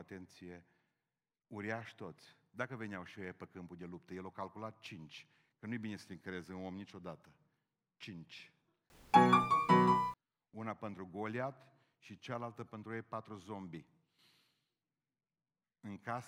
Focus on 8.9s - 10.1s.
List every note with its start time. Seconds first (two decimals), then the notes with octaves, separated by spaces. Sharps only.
9.14 B2 F#3 G#5
9.33 D6
9.51 C#6
9.69 B2 F#3 B5
9.87 B5